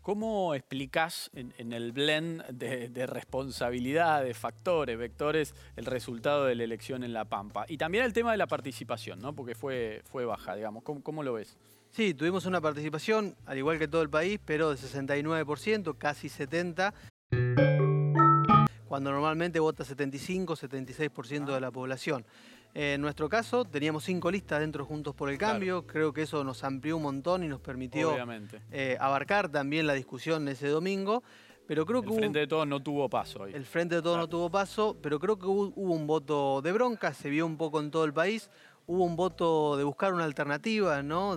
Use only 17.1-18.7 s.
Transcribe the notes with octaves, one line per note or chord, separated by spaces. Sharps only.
B2
D3 D4 C5 C#5
G4
E4 E5 E6
D3 A3 A4 G#5 D#6